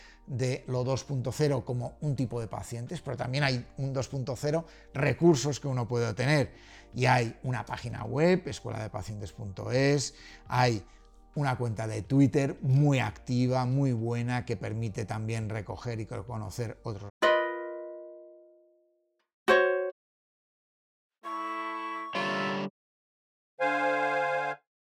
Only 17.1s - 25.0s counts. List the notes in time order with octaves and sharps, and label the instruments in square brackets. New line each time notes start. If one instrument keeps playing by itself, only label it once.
[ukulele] F4 A#4 B4 D#5
F#4 C5 C#5
[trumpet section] A3 E4 [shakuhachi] C#6
[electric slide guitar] D3 G3 C#5 [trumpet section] A#3 A#4 E5 [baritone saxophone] F4
[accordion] D3 C5 F5 G#5